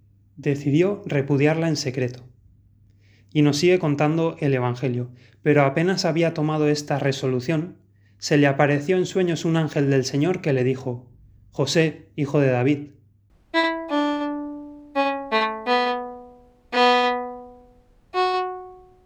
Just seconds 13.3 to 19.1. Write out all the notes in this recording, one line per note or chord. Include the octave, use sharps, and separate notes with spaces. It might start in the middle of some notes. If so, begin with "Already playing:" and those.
E4
D4
C#4
A3
B3
B3
F#4